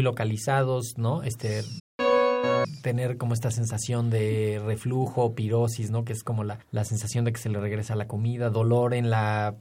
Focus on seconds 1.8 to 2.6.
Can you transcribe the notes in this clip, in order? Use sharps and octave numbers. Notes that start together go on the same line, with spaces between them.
B3 C#5
B2 C#5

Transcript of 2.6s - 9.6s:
tener como esta sensación de reflujo, pirosis, ¿no? Que es como la, la sensación de que se le regresa la comida, dolor en la,